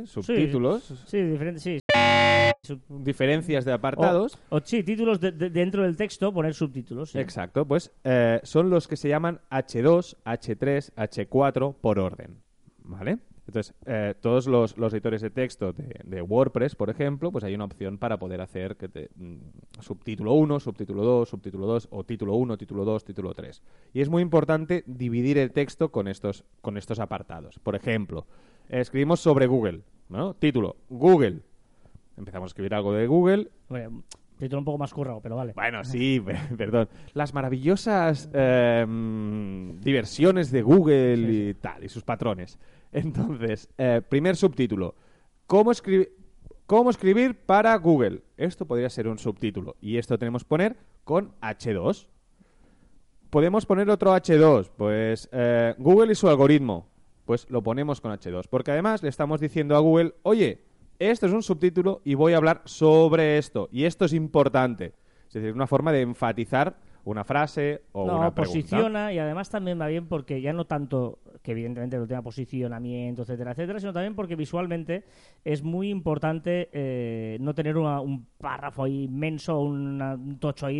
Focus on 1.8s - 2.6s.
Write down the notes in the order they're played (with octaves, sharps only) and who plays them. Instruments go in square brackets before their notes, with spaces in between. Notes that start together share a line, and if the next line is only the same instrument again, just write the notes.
[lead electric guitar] D5 G#5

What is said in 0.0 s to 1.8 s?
sí, Subtítulos, Sí, diferentes, sí.